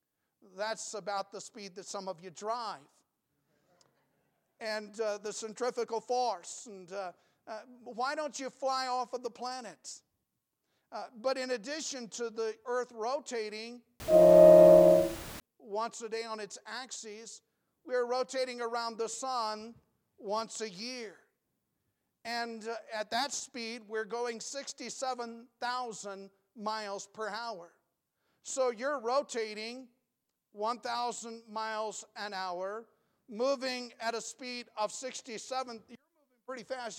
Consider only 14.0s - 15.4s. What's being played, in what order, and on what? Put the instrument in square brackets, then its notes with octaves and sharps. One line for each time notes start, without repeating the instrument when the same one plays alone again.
[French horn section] D#3 F3 E4 F4 C#5 D#5